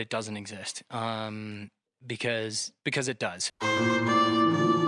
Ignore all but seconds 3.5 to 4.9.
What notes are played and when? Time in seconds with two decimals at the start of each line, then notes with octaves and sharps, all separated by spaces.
3.61 A2 C5
3.76 A#2
4.06 A2 D5
4.29 A#2
4.45 E3
4.51 D3 D5
4.59 F3
4.66 E3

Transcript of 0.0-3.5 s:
it doesn't exist. Um because because it does.